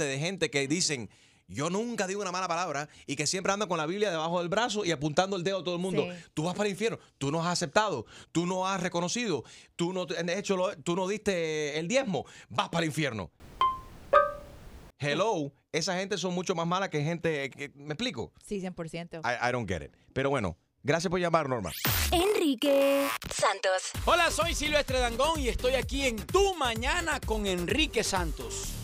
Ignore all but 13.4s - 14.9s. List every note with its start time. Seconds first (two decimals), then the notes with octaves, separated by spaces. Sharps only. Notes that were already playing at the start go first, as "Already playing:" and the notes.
13.61 C6
14.13 C#5 D5 D6 D#6 G6